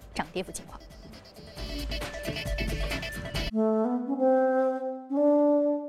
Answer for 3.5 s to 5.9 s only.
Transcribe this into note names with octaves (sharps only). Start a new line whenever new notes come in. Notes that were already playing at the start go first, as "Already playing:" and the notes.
A3
B3
C#4
C4
C#4
D4